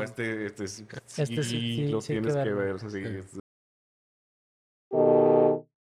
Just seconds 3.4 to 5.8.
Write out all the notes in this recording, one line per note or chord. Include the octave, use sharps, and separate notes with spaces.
B2 D#3 G4 A4 D#5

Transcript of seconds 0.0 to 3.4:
este, este sí, Este sí- sí- lo sí que tienes que, verlo. ver. Sí, este